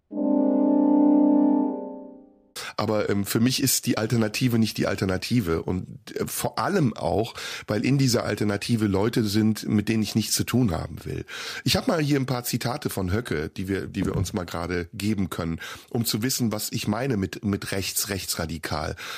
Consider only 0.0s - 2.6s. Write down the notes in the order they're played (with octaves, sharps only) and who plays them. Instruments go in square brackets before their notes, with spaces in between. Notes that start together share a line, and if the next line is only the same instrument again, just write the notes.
[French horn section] G3 G#3 A#3 C4 D4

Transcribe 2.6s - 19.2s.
Aber ähm, für mich ist die Alternative nicht die Alternative und äh, vor allem auch, weil in dieser Alternative Leute sind, mit denen ich nichts zu tun haben will. Ich habe mal hier ein paar Zitate von Höcke, die wir, die wir uns mal gerade geben können, um zu wissen, was ich meine mit mit rechts, rechtsradikal.